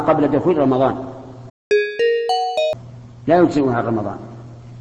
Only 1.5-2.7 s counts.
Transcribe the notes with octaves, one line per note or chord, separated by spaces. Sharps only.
G#4
A#4
F#5
D#5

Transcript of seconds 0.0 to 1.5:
قبل دخول رمضان.